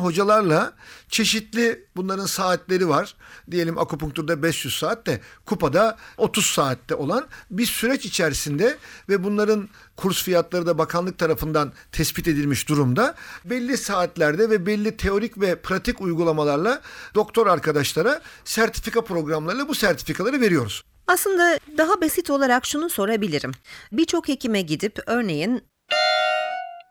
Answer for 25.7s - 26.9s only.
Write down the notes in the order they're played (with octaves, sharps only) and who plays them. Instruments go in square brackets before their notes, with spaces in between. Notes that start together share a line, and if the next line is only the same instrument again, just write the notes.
[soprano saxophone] D#5 [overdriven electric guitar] F5 [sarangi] F#5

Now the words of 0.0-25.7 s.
hocalarla çeşitli bunların saatleri var. Diyelim akupunkturda 500 saat de kupada 30 saatte olan bir süreç içerisinde ve bunların kurs fiyatları da bakanlık tarafından tespit edilmiş durumda. Belli saatlerde ve belli teorik ve pratik uygulamalarla doktor arkadaşlara sertifika programlarıyla bu sertifikaları veriyoruz. Aslında daha basit olarak şunu sorabilirim. Birçok hekime gidip örneğin